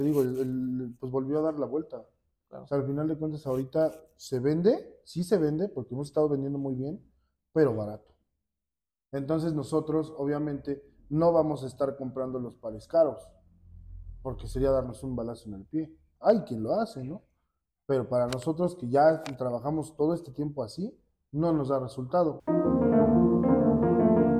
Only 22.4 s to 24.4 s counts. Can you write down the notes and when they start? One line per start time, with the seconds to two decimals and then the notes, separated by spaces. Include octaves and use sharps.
22.47 F3 D#4
22.64 D#2 C4
22.81 D3 A#3
22.92 A3
22.98 D#2 A#3
23.15 F3
23.32 D#2
23.43 C4
23.48 D3 A#3
23.60 A3
23.66 D#2
23.82 F3 A#3
23.99 D#2 A3
24.16 D3 A#3